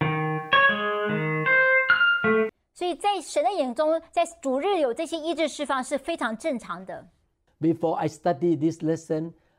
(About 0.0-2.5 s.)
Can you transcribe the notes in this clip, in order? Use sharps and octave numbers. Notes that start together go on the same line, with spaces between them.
D#3
C#5
G#3
D#3
C5
F6
A3